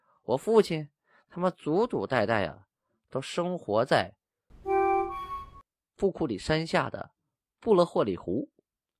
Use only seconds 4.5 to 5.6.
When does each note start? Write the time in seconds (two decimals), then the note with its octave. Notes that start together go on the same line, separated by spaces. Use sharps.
4.66 F4 G4 G5 D6
5.08 C#6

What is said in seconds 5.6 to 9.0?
布库里山下的布勒霍里湖。